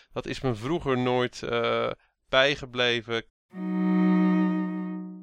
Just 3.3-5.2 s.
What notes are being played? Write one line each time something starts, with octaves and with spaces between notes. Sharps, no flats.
F#3 D#4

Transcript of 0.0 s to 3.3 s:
Dat is me vroeger nooit eh, bijgebleven.